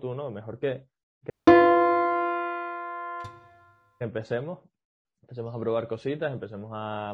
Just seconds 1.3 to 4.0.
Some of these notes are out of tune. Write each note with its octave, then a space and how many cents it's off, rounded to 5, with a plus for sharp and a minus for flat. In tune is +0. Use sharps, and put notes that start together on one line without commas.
F4 -15 B4 +20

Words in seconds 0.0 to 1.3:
tú, ¿no? Mejor que, que